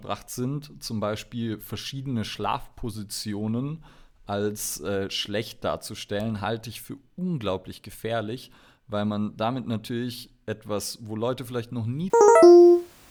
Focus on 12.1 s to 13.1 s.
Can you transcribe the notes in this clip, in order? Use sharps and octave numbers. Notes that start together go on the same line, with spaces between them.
A#4
G#4
A#4
E5
F4